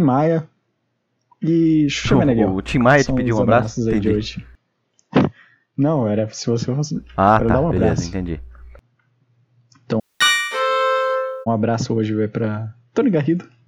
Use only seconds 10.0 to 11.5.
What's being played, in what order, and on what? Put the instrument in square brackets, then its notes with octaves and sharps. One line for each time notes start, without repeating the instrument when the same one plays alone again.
[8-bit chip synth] D6 F#6 A#6
[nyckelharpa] A4 C5